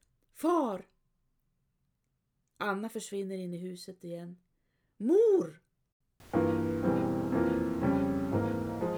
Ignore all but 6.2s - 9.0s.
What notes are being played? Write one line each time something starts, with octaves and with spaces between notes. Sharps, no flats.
G2 E3 A#3 F4
E1 E2 E3 G3 C4
F2 E3 A#3 F4
F2 C#3 G3 C#4
G#1 G#2 E3 A#3
F3 G#3